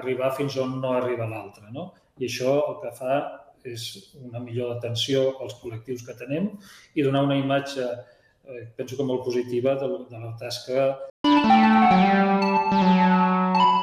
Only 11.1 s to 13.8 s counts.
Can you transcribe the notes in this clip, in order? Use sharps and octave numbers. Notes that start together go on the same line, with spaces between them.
D4 B5
A5
A3
G5
A5
G5
F#5
F#3 G5
G3
A5
G3
F#3
A5
B5